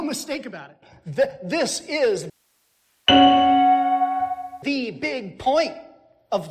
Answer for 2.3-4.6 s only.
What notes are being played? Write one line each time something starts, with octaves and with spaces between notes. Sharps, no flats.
C#4 F#5 F#7